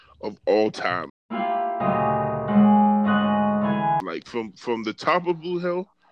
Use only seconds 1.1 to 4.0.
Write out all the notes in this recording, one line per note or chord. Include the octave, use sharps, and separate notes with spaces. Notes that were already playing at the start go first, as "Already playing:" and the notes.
A#3 E4 F4 G4 F5
D2 A#2 C#3 F#3 G4 D#5
D#2 G#3 F#5
D2 G#2 C#4 D#5 F#6
D3 E3 G#5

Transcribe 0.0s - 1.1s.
of all time.